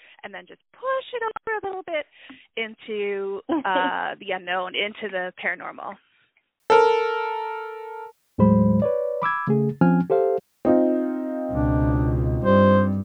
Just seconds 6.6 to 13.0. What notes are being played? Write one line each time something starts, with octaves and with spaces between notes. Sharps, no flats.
A4 A#4
D#2 A2 F#3 G#3 C5 B5
B4 C#5 D5
B5 D6 E6 G#6
C#3 A3 G#4
F3 C4 C#4 G#5 F6
G4 A4 C5 F5
C4 D#4 F4
C#2 B2 D4
G2 G3 C5